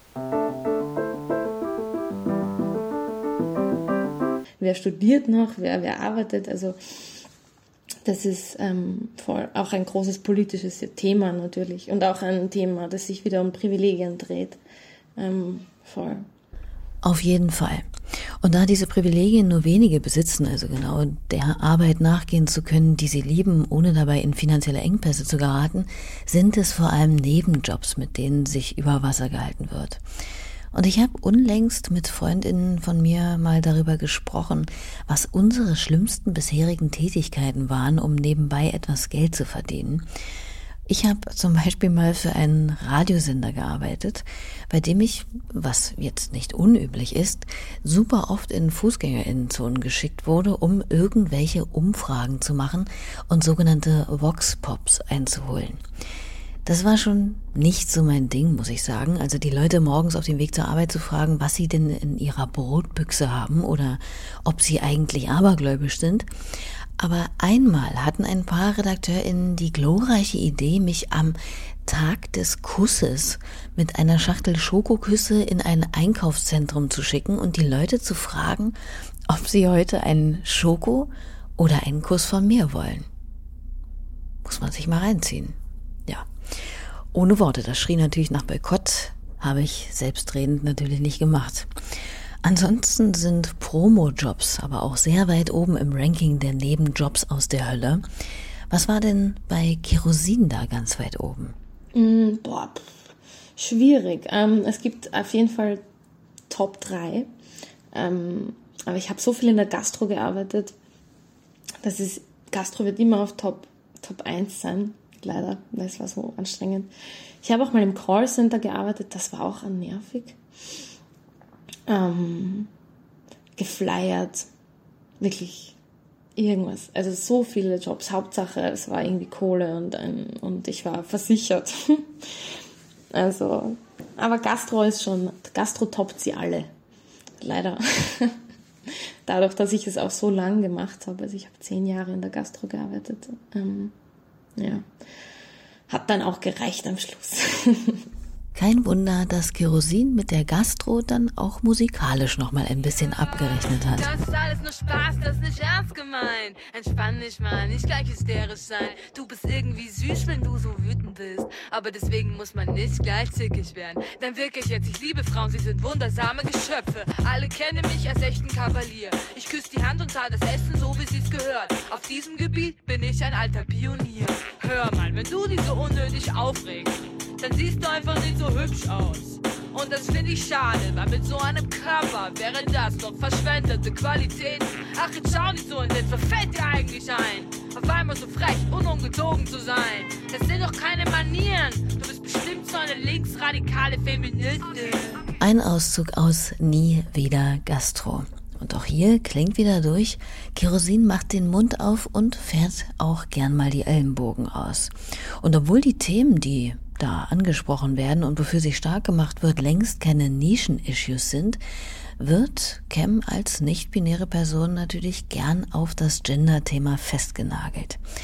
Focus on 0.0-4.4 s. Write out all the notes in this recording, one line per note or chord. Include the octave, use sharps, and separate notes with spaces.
C3
A3 D4 A4 E5
C3
A3 D4 A4 E5
D3
A3 E4 C5 E5
D3
A3 E4 C5 E5
A3
E4 G4
A3
E4 G4
G2
E3 G3
G2
E3 G3
A3
D4 A4
A3
D4 A4
E3
G3 C4 G4 D5
E3
G3 C4 G4 D5
D3
C4 E4 G4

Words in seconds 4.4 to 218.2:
Wer studiert noch? Wer, wer arbeitet? Also das ist ähm, voll auch ein großes politisches Thema natürlich und auch ein Thema, das sich wieder um Privilegien dreht. Ähm, voll. Auf jeden Fall. Und da diese Privilegien nur wenige besitzen, also genau der Arbeit nachgehen zu können, die sie lieben, ohne dabei in finanzielle Engpässe zu geraten, sind es vor allem Nebenjobs, mit denen sich über Wasser gehalten wird. Und ich habe unlängst mit Freundinnen von mir mal darüber gesprochen, was unsere schlimmsten bisherigen Tätigkeiten waren, um nebenbei etwas Geld zu verdienen. Ich habe zum Beispiel mal für einen Radiosender gearbeitet, bei dem ich, was jetzt nicht unüblich ist, super oft in Fußgängerinnenzonen geschickt wurde, um irgendwelche Umfragen zu machen und sogenannte Vox Pops einzuholen. Das war schon nicht so mein Ding, muss ich sagen. Also die Leute morgens auf dem Weg zur Arbeit zu fragen, was sie denn in ihrer Brotbüchse haben oder ob sie eigentlich abergläubisch sind. Aber einmal hatten ein paar RedakteurInnen die glorreiche Idee, mich am Tag des Kusses mit einer Schachtel Schokoküsse in ein Einkaufszentrum zu schicken und die Leute zu fragen, ob sie heute einen Schoko oder einen Kuss von mir wollen. Muss man sich mal reinziehen. Ja. Ohne Worte, das schrie natürlich nach Boykott, habe ich selbstredend natürlich nicht gemacht. Ansonsten sind Promo-Jobs aber auch sehr weit oben im Ranking der Nebenjobs aus der Hölle. Was war denn bei Kerosin da ganz weit oben? Mm, boah, pff, schwierig. Ähm, es gibt auf jeden Fall Top 3. Ähm, aber ich habe so viel in der Gastro gearbeitet. Das ist, Gastro wird immer auf Top, Top 1 sein leider, weil es war so anstrengend. Ich habe auch mal im Callcenter gearbeitet, das war auch nervig. Ähm, geflyert, wirklich irgendwas. Also so viele Jobs. Hauptsache, es war irgendwie Kohle und, ein, und ich war versichert. also, aber Gastro ist schon, Gastro toppt sie alle. Leider. Dadurch, dass ich es auch so lang gemacht habe. Also ich habe zehn Jahre in der Gastro gearbeitet. Ähm, ja. Hat dann auch gereicht am Schluss. Kein Wunder, dass Kerosin mit der Gastro dann auch musikalisch nochmal ein bisschen abgerechnet hat. Das ist alles nur Spaß, das ist nicht ernst gemeint. Entspann dich mal, nicht gleich hysterisch sein. Du bist irgendwie süß, wenn du so wütend bist. Aber deswegen muss man nicht gleich zickig werden. Denn wirklich jetzt, ich liebe Frauen, sie sind wundersame Geschöpfe. Alle kennen mich als echten Kavalier. Ich küsse die Hand und zahle das Essen so, wie sie's gehört. Auf diesem Gebiet bin ich ein alter Pionier. Hör mal, wenn du dich so unnötig aufregst dann siehst du einfach nicht so hübsch aus. Und das finde ich schade, weil mit so einem Körper wäre das doch verschwendete Qualität. Ach, jetzt schau nicht so und jetzt verfällt dir eigentlich ein? Auf einmal so frech, unumgezogen zu sein. Das sind doch keine Manieren. Du bist bestimmt so eine linksradikale Feministin. Ein Auszug aus Nie wieder Gastro. Und auch hier klingt wieder durch, Kerosin macht den Mund auf und fährt auch gern mal die Ellenbogen aus. Und obwohl die Themen, die da angesprochen werden und wofür sich stark gemacht wird, längst keine Nischen-Issues sind, wird Cam als nicht-binäre Person natürlich gern auf das Gender-Thema festgenagelt.